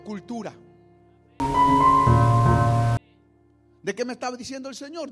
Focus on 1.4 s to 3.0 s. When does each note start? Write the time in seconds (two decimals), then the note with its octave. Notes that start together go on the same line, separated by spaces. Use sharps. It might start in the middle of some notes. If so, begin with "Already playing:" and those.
Already playing: C#3 A#5
1.54 B5
1.67 C#3
1.80 C6
2.06 A#2
2.46 A#2